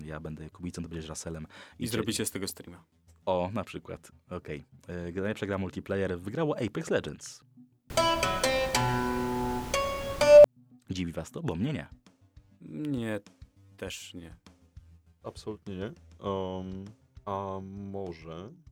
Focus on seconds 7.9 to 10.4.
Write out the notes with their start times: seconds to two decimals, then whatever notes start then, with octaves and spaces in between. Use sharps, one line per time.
7.97 E4
8.23 F#3
8.44 C4
8.75 B2
9.74 C#5
10.21 D4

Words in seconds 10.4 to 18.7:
Dziwi was to? Bo mnie nie. Nie, też nie. Absolutnie nie. Um, a może,